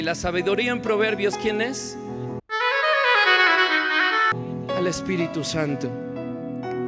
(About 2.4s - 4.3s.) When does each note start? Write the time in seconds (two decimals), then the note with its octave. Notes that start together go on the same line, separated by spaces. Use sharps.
2.51 A4
2.61 B4
2.71 C#5
2.83 D#5
2.94 C#5
3.04 B4
3.15 G#4
3.26 F#4
3.38 F#4
3.47 E4
3.57 F#4
3.69 D#4
3.90 D#4
4.00 F#4
4.12 A4